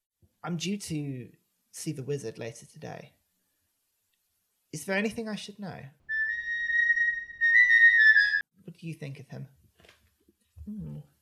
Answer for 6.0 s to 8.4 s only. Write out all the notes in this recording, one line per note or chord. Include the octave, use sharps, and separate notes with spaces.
A6
A#6
A#6
B6
A#6
A#6
A6
G#6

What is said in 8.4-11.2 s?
What do you think of him? Hmm.